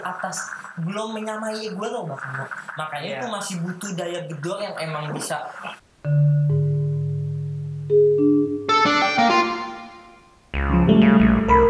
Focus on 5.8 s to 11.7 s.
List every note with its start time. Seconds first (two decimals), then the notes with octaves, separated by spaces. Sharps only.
6.05 D3
6.50 G#2
7.90 G#4
8.18 D4
8.69 A4
8.86 D4
9.02 G5
9.18 A#3
9.30 F4
10.54 C#2
10.70 C#3 F3
10.86 G#2 G3 A3
11.01 C#3
11.20 A#1
11.48 C2 A#4 B5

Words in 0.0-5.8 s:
atas, belum menyamai gue loh makanya. Makanya Iya. itu masih butuh daya gedor yang emang bisa